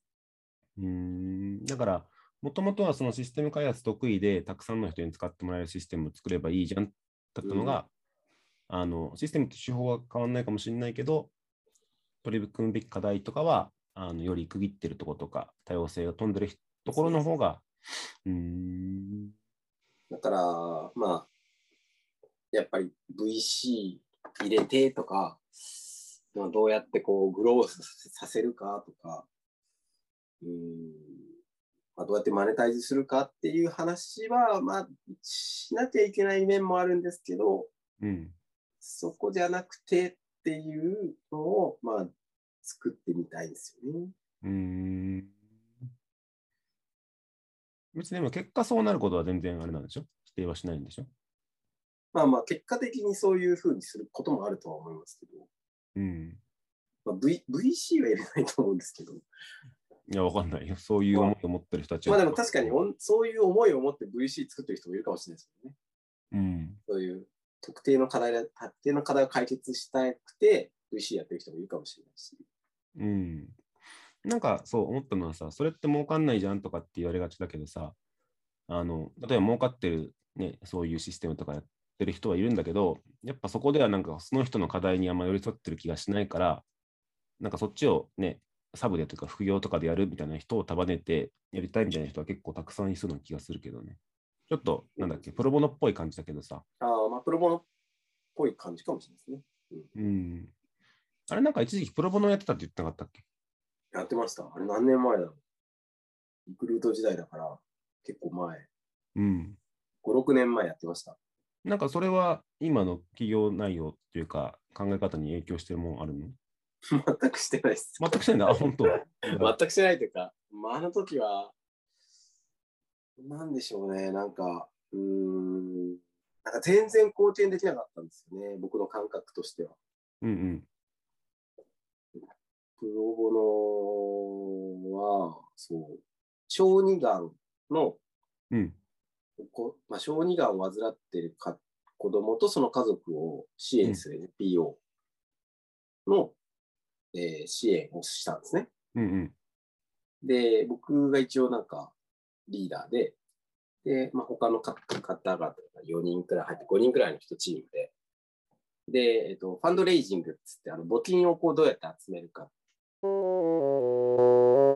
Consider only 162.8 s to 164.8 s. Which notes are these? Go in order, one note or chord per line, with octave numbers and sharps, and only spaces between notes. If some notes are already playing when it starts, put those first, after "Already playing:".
G3
F#3
E3
C#3
B2
B2
C#3